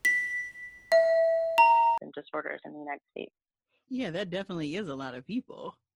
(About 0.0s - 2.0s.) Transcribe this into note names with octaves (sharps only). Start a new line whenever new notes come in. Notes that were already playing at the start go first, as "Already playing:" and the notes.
B6
E5
A#5